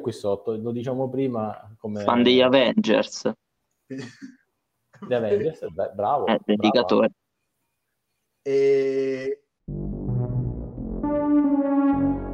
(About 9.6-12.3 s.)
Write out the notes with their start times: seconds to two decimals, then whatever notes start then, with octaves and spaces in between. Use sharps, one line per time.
9.68 G1
9.92 G1
10.08 B2
10.30 D1
10.43 A#1
10.78 F1
11.03 D4
11.44 C#4
11.93 F#1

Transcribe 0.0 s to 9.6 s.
è qui sotto, lo diciamo prima come... Fan degli Avengers. Gli Avengers, beh, bravo. Eh, Vendicatore. Bravo. E,